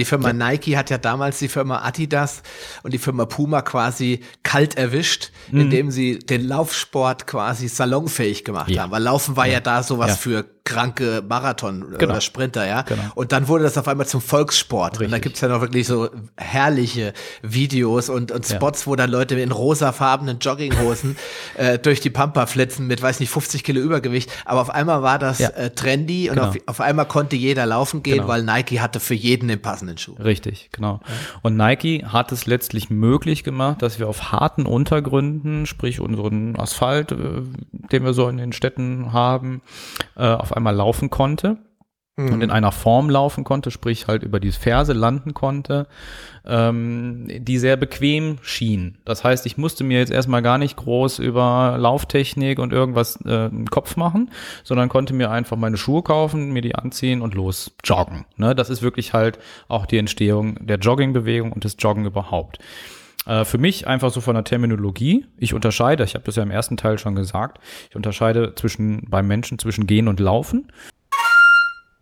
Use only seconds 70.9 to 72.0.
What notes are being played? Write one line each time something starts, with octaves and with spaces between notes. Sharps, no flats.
C#6
A#5
F6